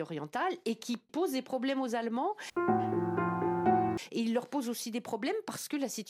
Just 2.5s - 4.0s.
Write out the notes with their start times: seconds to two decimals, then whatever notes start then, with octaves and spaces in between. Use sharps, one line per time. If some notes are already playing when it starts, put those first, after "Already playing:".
2.56 F4
2.68 A2 F#4
2.92 F3
3.17 F3 F4
3.42 F3
3.66 A2 F#4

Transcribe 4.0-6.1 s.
Et il leur pose aussi des problèmes parce que la,